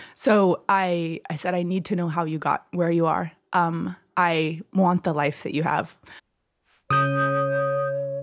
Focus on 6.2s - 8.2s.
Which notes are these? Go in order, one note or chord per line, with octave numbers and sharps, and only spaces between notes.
C#3 C#5 D#6 G6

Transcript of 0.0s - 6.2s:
So I I said, "I need to know how you got where you are. Um, I want the life that you have.